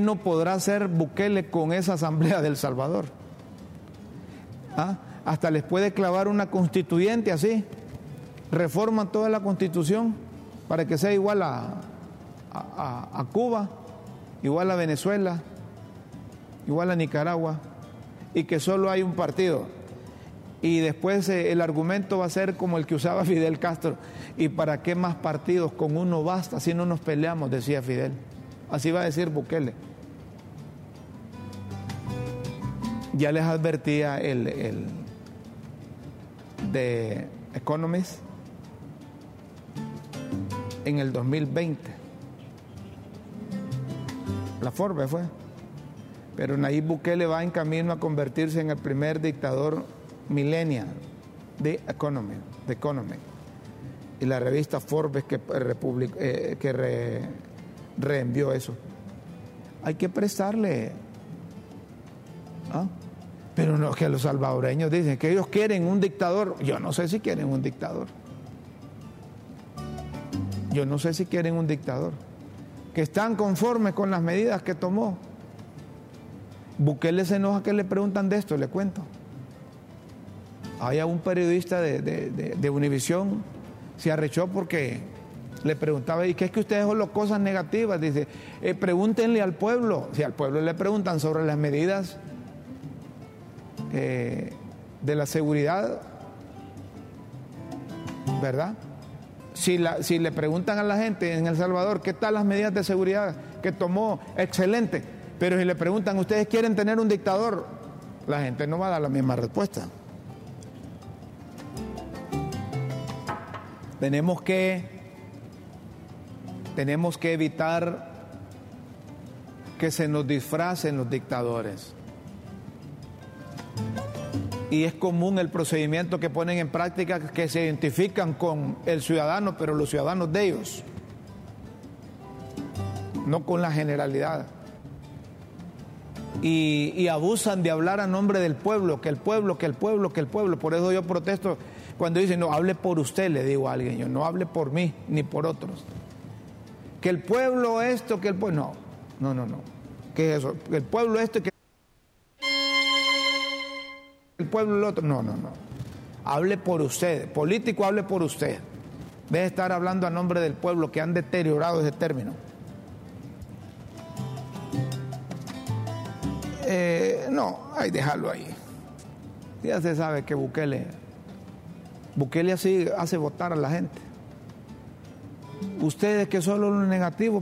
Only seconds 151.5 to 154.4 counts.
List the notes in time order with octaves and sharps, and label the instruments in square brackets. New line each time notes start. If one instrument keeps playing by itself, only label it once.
[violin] C#4 C6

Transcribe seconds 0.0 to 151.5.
no podrá hacer Bukele con esa asamblea del Salvador? ¿Ah? Hasta les puede clavar una constituyente así. Reforman toda la constitución para que sea igual a, a, Cuba, igual a Venezuela, igual a Nicaragua, y que solo hay un partido. Y después eh, el argumento va a ser como el que usaba Fidel Castro. ¿Y para qué más partidos? Con uno basta, así no nos peleamos, decía Fidel. Así va a decir Bukele. Ya les advertía el, el de Economist en el 2020. La Forbes fue. Pero Nayib Bukele va en camino a convertirse en el primer dictador millennial de Economy, de Economy. Y la revista Forbes que, eh, que reenvió eso. Hay que prestarle. ¿ah? Pero no que los salvadoreños dicen que ellos quieren un dictador. Yo no sé si quieren un dictador. Yo no sé si quieren un dictador. Que están conformes con las medidas que tomó. Bukele se enoja que le preguntan de esto, le cuento. Hay un periodista de, de, se arrechó porque le preguntaba, ¿y qué es que ustedes son las cosas negativas? Dice, eh, pregúntenle al pueblo. Si al pueblo le preguntan sobre las medidas eh, de la seguridad, ¿verdad? Si, le preguntan a la gente en El Salvador qué tal las medidas de seguridad que tomó, excelente. Pero si le preguntan, ¿ustedes quieren tener un dictador? La gente no va a dar la misma respuesta. Tenemos que, tenemos que evitar que se nos disfracen los dictadores y es común el procedimiento que ponen en práctica que se identifican con el ciudadano, pero los ciudadanos de ellos, no con la generalidad. y, y, abusan de hablar a nombre del pueblo, que el pueblo, que el pueblo, que el pueblo. Por eso yo protesto cuando dicen, no, hable por usted, le digo a alguien, yo no hable por mí ni por otros. Que el pueblo esto, que el pueblo, no, no, no, no. ¿Qué es eso? Que el pueblo esto y que